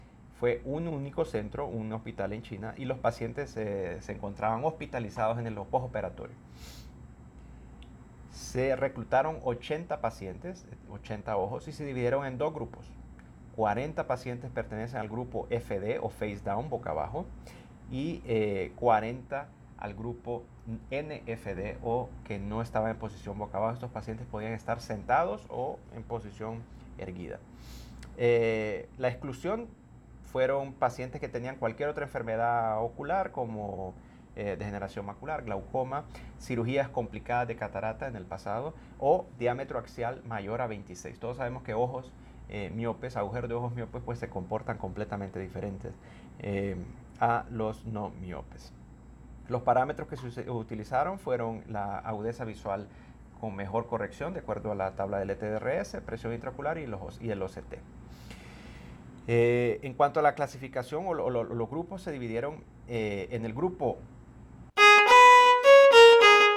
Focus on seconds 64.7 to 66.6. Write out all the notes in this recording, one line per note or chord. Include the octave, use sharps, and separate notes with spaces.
G#4
B4
C#5
A#4
G#4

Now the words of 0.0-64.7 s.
fue un único centro, un hospital en China, y los pacientes se encontraban hospitalizados en el postoperatorio. Se reclutaron 80 pacientes, 80 ojos, y se dividieron en dos grupos. 40 pacientes pertenecen al grupo FD o face down, boca abajo, y 40 eh, al grupo NFD o que no estaba en posición boca abajo. Estos pacientes podían estar sentados o en posición erguida. Eh, la exclusión fueron pacientes que tenían cualquier otra enfermedad ocular como eh, degeneración macular, glaucoma, cirugías complicadas de catarata en el pasado o diámetro axial mayor a 26. Todos sabemos que ojos eh, miopes, agujeros de ojos miopes, pues se comportan completamente diferentes a los no miopes. Los parámetros que se utilizaron fueron la agudeza visual con mejor corrección de acuerdo a la tabla del ETDRS, presión intraocular y, los, y el OCT. Eh, en cuanto a la clasificación, los grupos se dividieron eh, en el grupo